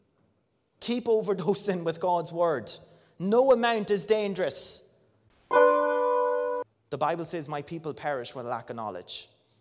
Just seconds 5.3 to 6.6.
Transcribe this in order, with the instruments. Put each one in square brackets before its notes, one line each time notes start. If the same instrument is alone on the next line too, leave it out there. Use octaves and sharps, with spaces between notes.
[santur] D4 B4 C6